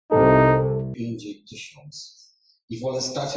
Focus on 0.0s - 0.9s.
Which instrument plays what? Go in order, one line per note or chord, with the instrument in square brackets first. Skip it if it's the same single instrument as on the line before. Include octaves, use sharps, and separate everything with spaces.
[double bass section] C2 C3 [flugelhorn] D#4 [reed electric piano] A4